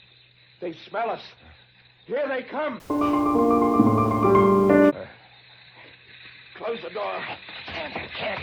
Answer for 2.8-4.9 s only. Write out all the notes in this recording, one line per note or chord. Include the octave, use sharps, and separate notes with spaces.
D4 C6
D6
C6
D6
A#3 C6
D6
C6
D6
A2
C6
D6
C6
G3 D6
C6
D4